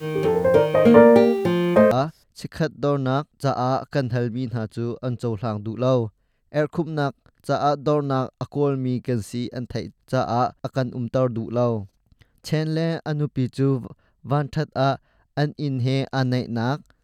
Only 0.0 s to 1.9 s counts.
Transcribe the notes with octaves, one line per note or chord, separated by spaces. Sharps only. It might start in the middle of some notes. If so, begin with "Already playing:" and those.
Already playing: D#3
G4
F2 A4
A#4
C5
D#3 A#4 D5
C5 D#5
A#3
A#4 D5
G4
F3
A3 C5 D#5